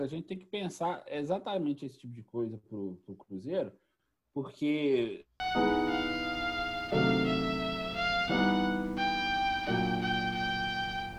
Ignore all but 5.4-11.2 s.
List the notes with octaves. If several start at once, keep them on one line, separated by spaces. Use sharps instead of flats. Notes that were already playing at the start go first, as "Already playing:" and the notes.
Already playing: F#5
E3 G#3 B3 D#4
F5
C3 D#3 F#3 A3 D4 F5
E5
F5
E3 G3 B3 D#4 F#5
G5
A#2 F#3 A#3 D4 G5
G5
G5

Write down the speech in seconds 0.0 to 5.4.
a gente tem que pensar exatamente esse tipo de coisa para o Cruzeiro, porque